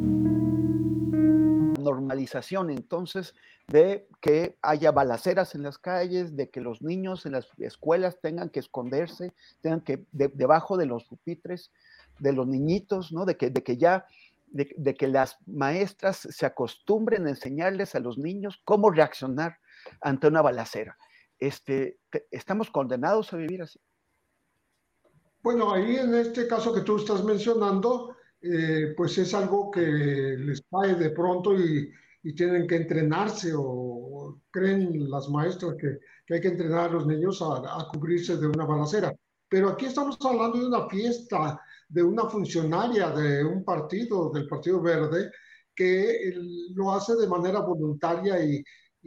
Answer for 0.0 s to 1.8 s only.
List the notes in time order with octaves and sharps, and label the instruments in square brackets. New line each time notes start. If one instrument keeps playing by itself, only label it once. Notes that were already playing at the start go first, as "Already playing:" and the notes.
Already playing: [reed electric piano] E2 B2 G3 A#3 D#4
E4
D#4
D#3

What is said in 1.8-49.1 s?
normalización entonces de que haya balaceras en las calles, de que los niños en las escuelas tengan que esconderse, tengan que debajo de los pupitres? De los niñitos, ¿no? De que, de que ya, de, que las maestras se acostumbren a enseñarles a los niños cómo reaccionar ante una balacera. Este, ¿Estamos condenados a vivir así? Bueno, ahí en este caso que tú estás mencionando, eh, pues es algo que les cae de pronto y, tienen que entrenarse o, creen las maestras que, hay que entrenar a los niños a, cubrirse de una balacera. Pero aquí estamos hablando de una fiesta de una funcionaria de un partido, del Partido Verde, que lo hace de manera voluntaria y,